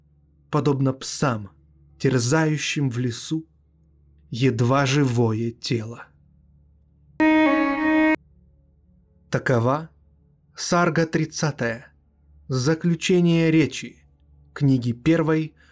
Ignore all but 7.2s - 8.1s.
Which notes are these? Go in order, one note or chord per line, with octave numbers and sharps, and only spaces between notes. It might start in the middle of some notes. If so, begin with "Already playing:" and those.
Already playing: D#4
C#4
D#4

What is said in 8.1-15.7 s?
Такова Сарга 30. Заключение речи. Книги первой